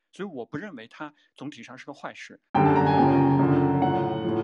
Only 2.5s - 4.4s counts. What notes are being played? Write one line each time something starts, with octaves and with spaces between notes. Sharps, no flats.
F#2 D3 G3 G5
A5
A#5
G#5
F#2 C#3 F3 G5
F#2 D3 F3
A2 F3 F#5
A2 F3